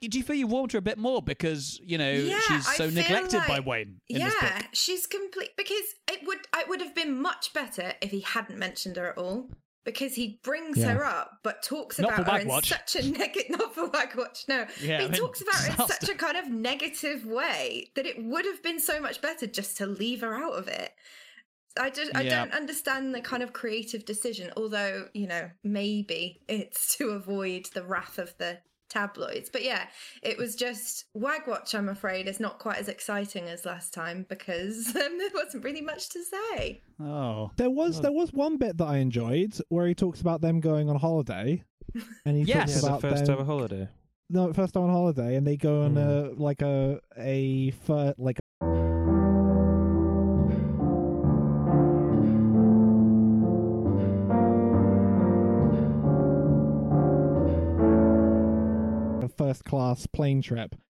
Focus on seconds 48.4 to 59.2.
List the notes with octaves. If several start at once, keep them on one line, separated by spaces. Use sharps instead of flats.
E2
E3 G3
E2
E3 G3
D2
D3 F3
D2
D3 F3
A2
F3 A3
A2
F3 A3
G2
F3 A#3
G2
F3 A#3
D2
D3 F3 C#4 G4
D2
D3 F3 C#4 G4
E2
E3 A3 C#4 E4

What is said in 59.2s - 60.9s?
a first class plane trip.